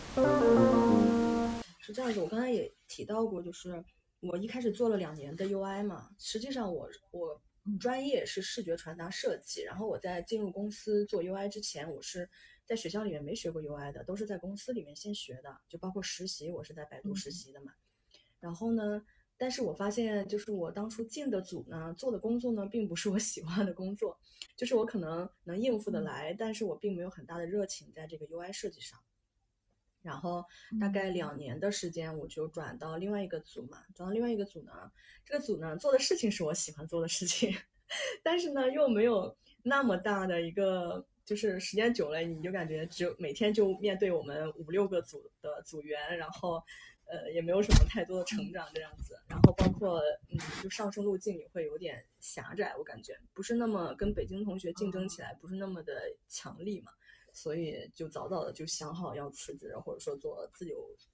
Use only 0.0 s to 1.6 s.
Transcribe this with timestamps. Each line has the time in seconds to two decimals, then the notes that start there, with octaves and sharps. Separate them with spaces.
0.17 C4
0.24 C3 D4
0.40 A#3
0.56 A#2 C4
0.72 A#3
0.88 G#2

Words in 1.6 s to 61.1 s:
是这样子，我刚才也提到过，就是 我一开始做了两年的 UI 嘛，实际上我我 专业是视觉传达设计，然后我在进入公司做 UI 之前，我是 在学校里面没学过 UI 的，都是在公司里面先学的，就包括实习，我是在百度实习的嘛，然后呢。但是我发现，就是我当初进的组呢，做的工作呢，并不是我喜欢的工作，就是我可能能应付得来，但是我并没有很大的热情在这个 UI 设计上。然后大概两年的时间，我就转到另外一个组嘛，转到另外一个组呢，这个组呢做的事情是我喜欢做的事情，但是呢又没有那么大的一个，就是时间久了，你就感觉只有每天就面对我们五六个组的组员，然后。呃，也没有什么太多的成长这样子，然后包括嗯，就上升路径也会有点狭窄，我感觉不是那么跟北京同学竞争起来不是那么的强力嘛，所以就早早的就想好要辞职，或者说做自由